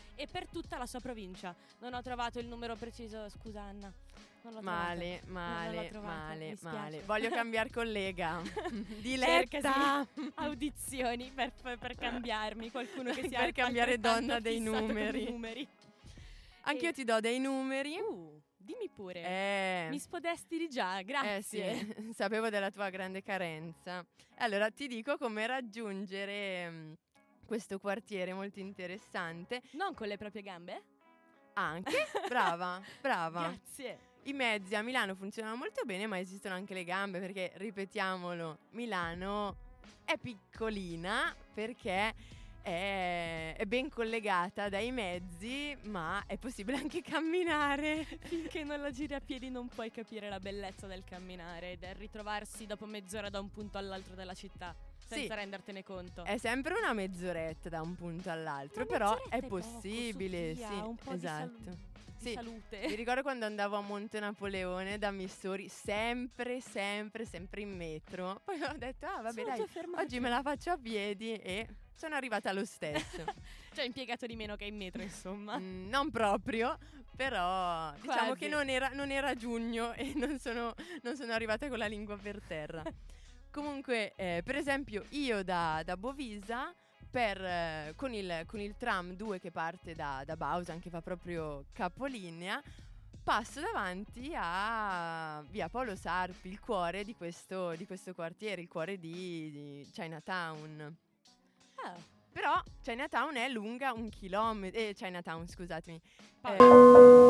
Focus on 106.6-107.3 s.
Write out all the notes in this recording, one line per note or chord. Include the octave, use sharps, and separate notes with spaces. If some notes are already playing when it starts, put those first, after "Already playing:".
Already playing: B3 C6
B3
B3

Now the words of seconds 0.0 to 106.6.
e per tutta la sua provincia. Non ho trovato il numero preciso, scusa Anna. Non l'ho Male, trovato. Non male, trovata, male, male. Voglio cambiare collega. Diletta. Audizioni per, per- cambiarmi, qualcuno che sia Per cambiare donna dei numeri. numeri. Anch'io E- ti do dei numeri. Uh, dimmi pure. Eh. Mi spodesti di già, grazie. Eh sì, sapevo della tua grande carenza. Allora ti dico come raggiungere mm, questo quartiere molto interessante. Non con le proprie gambe? Anche, brava, brava. Grazie. I mezzi a Milano funzionano molto bene, ma esistono anche le gambe perché, ripetiamolo, Milano è piccolina perché è, è ben collegata dai mezzi, ma è possibile anche camminare. Finché non la giri a piedi non puoi capire la bellezza del camminare e del ritrovarsi dopo mezz'ora da un punto all'altro della città senza Sì. rendertene conto. È sempre una mezz'oretta da un punto all'altro, Una però è poco, possibile, Sofia, sì, un po' di esatto. di Sì. salute. Mi ricordo quando andavo a Monte Napoleone da Missori, sempre, sempre, sempre in metro. Poi ho detto, ah vabbè dai, oggi me la faccio a piedi e sono arrivata lo stesso. cioè impiegato di meno che in metro, insomma. Mm, non proprio, però diciamo Quasi. che non era, non era giugno e non sono, non sono arrivata con la lingua per terra. Comunque, eh, per esempio, io da, da Bovisa per, eh, con, il, con il tram 2 che parte da, da Bausan, che fa proprio capolinea, passo davanti a via Paolo Sarpi, il cuore di questo, di questo quartiere, il cuore di, di Chinatown. Ah, Però Chinatown è lunga un chilometro. Eh, Chinatown, scusatemi. Paolo